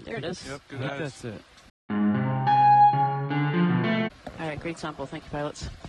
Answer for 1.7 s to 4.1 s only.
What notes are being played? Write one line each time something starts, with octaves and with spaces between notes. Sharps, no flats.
G#2
C3
G#5
C#3
D3
F3
B2
A3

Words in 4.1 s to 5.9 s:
All right, great sample. Thank you, pilots.